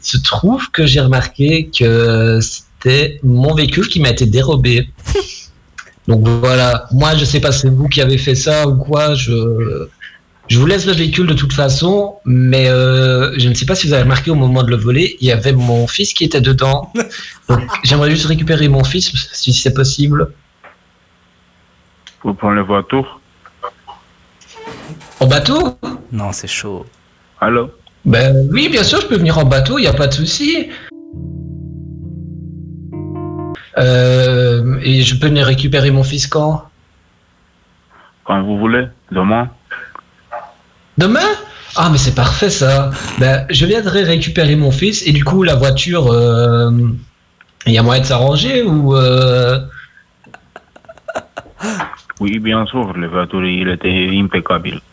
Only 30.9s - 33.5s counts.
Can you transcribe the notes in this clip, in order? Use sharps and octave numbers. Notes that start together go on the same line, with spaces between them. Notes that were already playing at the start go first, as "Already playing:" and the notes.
Already playing: D4 E4
E2 C#3 F3
F2 D3 F3
F#2 D3 G3 D#4 F4
D#4 F4
D#4 F4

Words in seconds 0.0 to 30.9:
se trouve que j'ai remarqué que c'était mon véhicule qui m'a été dérobé. Donc voilà, moi je sais pas si c'est vous qui avez fait ça ou quoi, je, je vous laisse le véhicule de toute façon, mais euh, je ne sais pas si vous avez remarqué au moment de le voler, il y avait mon fils qui était dedans. Donc j'aimerais juste récupérer mon fils si c'est possible. Vous prenez la voiture En bateau Non, c'est chaud. Allô Ben oui, bien sûr, je peux venir en bateau, il n'y a pas de souci.